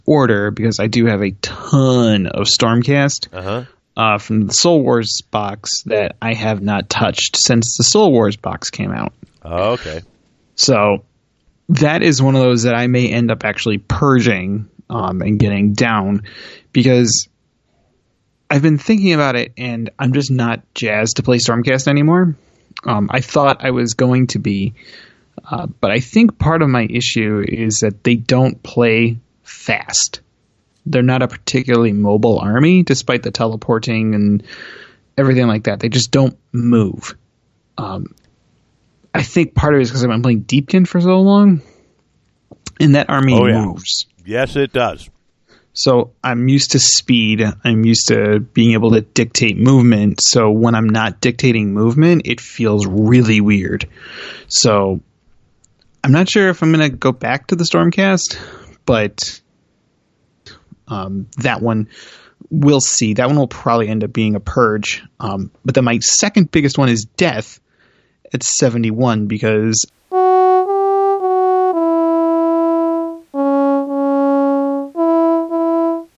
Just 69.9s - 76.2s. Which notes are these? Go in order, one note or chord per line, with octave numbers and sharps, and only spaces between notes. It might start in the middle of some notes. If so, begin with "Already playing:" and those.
F#4
G4
F#4
E4
C#4
C#4
E4
E4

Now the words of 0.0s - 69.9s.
Order because I do have a ton of Stormcast Uh-huh. uh, from the Soul Wars box that I have not touched since the Soul Wars box came out. Oh, okay. So that is one of those that I may end up actually purging um, and getting down because I've been thinking about it and I'm just not jazzed to play Stormcast anymore. Um, I thought I was going to be, uh, but I think part of my issue is that they don't play fast. They're not a particularly mobile army, despite the teleporting and everything like that. They just don't move. Um, I think part of it is because I've been playing Deepkin for so long, and that army Oh, yeah. moves. Yes, it does. So I'm used to speed. I'm used to being able to dictate movement. So when I'm not dictating movement, it feels really weird. So I'm not sure if I'm going to go back to the Stormcast, but um, that one we'll see. That one will probably end up being a purge. Um, but then my second biggest one is Death at 71 because